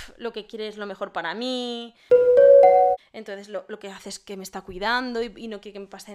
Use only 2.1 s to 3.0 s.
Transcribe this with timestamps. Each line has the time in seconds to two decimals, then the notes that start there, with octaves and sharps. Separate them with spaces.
2.11 B4
2.37 C#5
2.63 F#5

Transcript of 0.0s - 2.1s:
lo que quiere es lo mejor para mí,